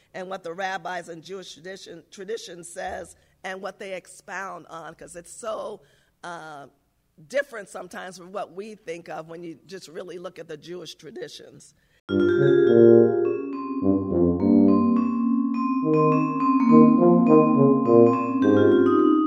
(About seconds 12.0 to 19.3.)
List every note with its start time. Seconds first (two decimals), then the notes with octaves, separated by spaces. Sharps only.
12.09 G2 F4
12.20 F4
12.29 G4
12.38 C#3
12.42 G#4
12.47 G4
12.67 A#2 F4
13.25 C#4
13.53 C4
13.82 G2
14.10 F2
14.39 G2 A#3
14.68 C4
14.97 C#4
15.54 C4
15.84 D#3
15.94 C4
16.12 C#4
16.40 C4
16.60 A#3
16.69 D#3 C4
16.98 F3
17.27 D#3 C4
17.56 C#3
17.85 A#2 C4
18.06 C4
18.13 C#4
18.42 G#2 G4
18.57 F4
18.72 F4
18.86 D#4
18.99 D#4